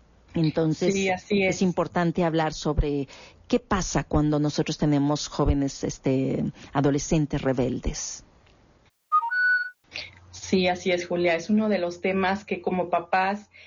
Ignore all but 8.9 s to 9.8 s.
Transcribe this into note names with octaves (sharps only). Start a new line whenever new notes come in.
D#6
A#5
F#6